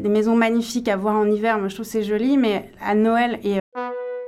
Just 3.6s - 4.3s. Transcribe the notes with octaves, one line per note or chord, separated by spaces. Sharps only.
B3 B4